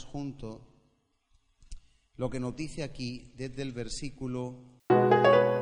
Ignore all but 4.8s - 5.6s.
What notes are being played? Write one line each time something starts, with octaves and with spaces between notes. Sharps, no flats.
B2 G#3 B3 F#4
G#4
C#5
B4